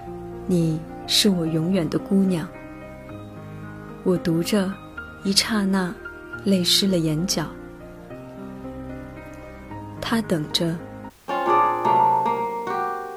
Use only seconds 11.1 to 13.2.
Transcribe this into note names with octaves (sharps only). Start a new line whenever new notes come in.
C4 C#4 F4
A#2 D4 G#4 D5
C3 F#3 A3 A#3
A#3
F#4 G4